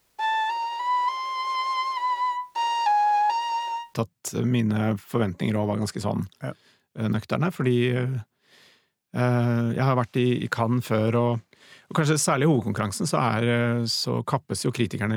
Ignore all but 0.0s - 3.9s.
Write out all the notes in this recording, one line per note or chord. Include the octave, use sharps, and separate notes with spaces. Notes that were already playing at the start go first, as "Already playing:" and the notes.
A5
A#5
B5
C6
B5
A#5
G#5
A#5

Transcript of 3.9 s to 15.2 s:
til at mine forventninger òg var ganske sånn ja. Eh, nøkterne, fordi uh, jeg har vært i, i Cannes før, og, og, kanskje særlig i hovedkonkurransen så, er, så kappes jo kritikerne